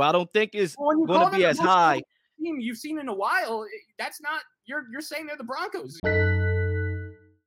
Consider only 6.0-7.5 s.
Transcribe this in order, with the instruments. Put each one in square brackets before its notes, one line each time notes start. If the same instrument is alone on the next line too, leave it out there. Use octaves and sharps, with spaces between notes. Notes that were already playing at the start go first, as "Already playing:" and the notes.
[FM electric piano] F#2 D#4 A4 F#6 B6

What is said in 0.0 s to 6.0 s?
I don't think it's well, going to be as high. Team you've seen in a while. Eh, that's not you're you're saying they're the Broncos.